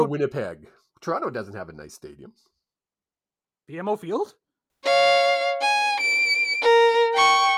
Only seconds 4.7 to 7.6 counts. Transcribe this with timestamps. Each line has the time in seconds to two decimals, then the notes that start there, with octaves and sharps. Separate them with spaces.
4.84 C#5 F5
5.61 G#5
6.00 D7
6.62 A#4
7.14 G5 C#6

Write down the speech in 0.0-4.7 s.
to Winnipeg. Toronto doesn't have a nice stadium, BMO Field.